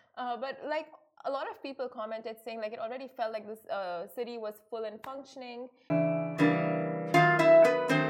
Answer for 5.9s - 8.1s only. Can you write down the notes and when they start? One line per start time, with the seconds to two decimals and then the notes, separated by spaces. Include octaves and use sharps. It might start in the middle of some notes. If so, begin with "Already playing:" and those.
Already playing: C#3 E3 D4 E5
6.38 C#3 E3 G3 A#3 D4
7.14 D#3 F#3 A3 F4 F5
7.39 E4 E5
7.64 B3 B4
7.89 D#3 F#3 A3 C4 C5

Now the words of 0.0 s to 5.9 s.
Uh, but like a lot of people commented saying like it already felt like this uh, city was full and functioning